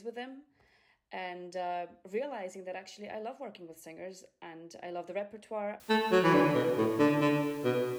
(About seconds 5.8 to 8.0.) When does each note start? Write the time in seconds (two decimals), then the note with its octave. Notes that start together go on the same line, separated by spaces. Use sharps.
5.90 A3
6.12 F#3
6.24 E3
6.34 D3
6.55 B2
6.78 A2
6.99 D3
7.21 D3
7.64 B2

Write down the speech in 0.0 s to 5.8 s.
with them and uh, realizing that actually I love working with singers and I love the repertoire,